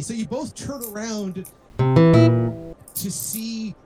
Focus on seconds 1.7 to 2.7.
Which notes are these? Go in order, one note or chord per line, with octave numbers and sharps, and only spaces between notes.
C3
E3
A#2 E4